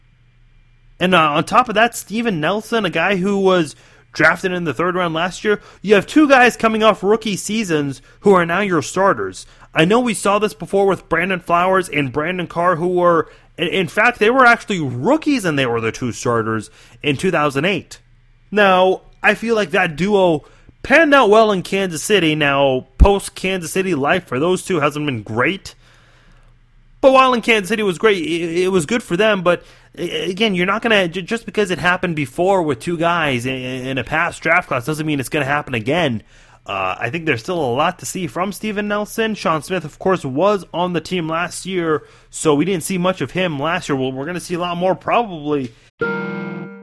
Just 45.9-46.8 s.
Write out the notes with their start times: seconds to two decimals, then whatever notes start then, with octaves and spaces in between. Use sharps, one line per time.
46.01 D#3 F3 G3 A#4 F6